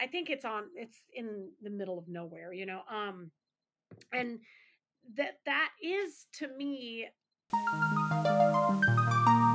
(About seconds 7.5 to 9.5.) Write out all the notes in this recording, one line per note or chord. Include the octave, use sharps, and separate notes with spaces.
G#3 A#5
F6
D#3
F6
G#3 D#6
D#3 F5
G#3 D5
F5
D#3
C6
G3
G6
A#2
D#6
A#2 D6
A#3 A#5